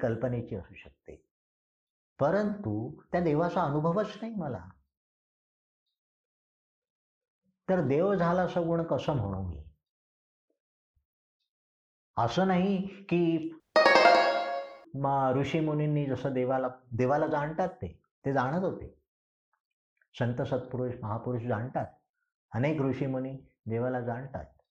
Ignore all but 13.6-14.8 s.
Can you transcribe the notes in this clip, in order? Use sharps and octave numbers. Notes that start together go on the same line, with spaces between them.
D#5
C#5
C5
F5
C#5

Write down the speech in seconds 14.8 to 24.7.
म- ऋषीमुनींनी जसं देवाला देवाला जाणतात ते ते जाणत होते. संत सत्पुरुष महापुरुष जाणतात. अनेक ऋषीमुनी देवाला जाणतात.